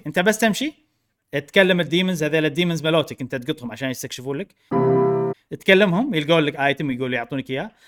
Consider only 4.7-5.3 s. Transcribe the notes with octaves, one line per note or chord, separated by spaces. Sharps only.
C3 E3 G3 A#3 B5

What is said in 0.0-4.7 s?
انت بس تمشي تكلم ال demons هذول ال demons ملوتك انت تقطهم عشان يستكشفون لك.